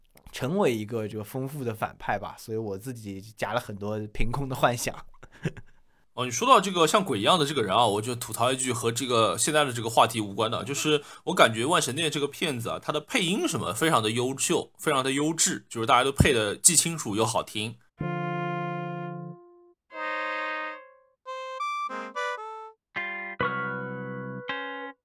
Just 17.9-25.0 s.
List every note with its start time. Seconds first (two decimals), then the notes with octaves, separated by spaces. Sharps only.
18.00 D3 F3 F4
19.94 D#4 C5 C#5
21.27 C5
21.59 D6
21.89 G#3 A#3 C4
22.16 B4 D5
22.37 A4
22.96 G3 F4
23.41 C2 F#3 B4 C#6 F6
24.49 C#4 C5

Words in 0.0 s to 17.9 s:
成为一个这个丰富的反派吧，所以我自己加了很多凭空的幻想。哦，你说到这个像鬼一样的这个人啊，我就吐槽一句和这个现在的这个话题无关的，就是我感觉《万神殿》这个片子啊，它的配音什么非常的优秀，非常的优质，就是大家都配的既清楚又好听。